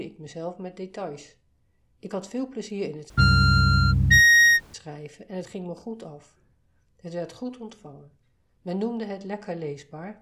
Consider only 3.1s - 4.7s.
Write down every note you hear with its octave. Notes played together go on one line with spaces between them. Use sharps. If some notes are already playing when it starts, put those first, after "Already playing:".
C2 F#2 F6
A#6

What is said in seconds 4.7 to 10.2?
schrijven en het ging me goed af. Het werd goed ontvangen. Men noemde het lekker leesbaar,